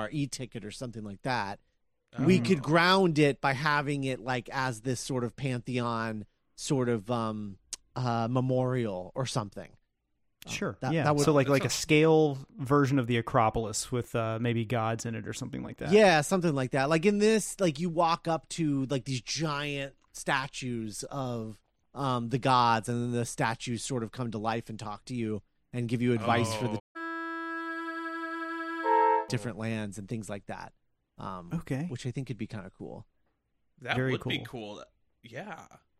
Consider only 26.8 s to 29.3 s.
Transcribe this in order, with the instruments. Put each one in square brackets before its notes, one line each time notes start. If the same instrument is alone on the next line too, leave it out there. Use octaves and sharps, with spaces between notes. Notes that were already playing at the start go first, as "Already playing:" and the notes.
[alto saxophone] E4
[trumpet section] A4 C5 A#5